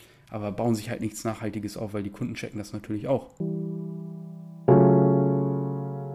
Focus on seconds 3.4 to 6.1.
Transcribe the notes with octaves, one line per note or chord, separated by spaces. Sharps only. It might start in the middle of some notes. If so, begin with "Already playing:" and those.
Already playing: E3 G3
C#3 F#3 A3 C#4 F4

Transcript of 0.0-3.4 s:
aber bauen sich halt nichts Nachhaltiges auf, weil die Kunden checken das natürlich auch.